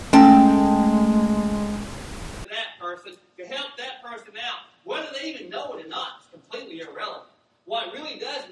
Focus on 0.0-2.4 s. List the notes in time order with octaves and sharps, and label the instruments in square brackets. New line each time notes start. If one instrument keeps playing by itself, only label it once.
[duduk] G#3 [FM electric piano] A3 [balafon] C#4 [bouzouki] G5 A5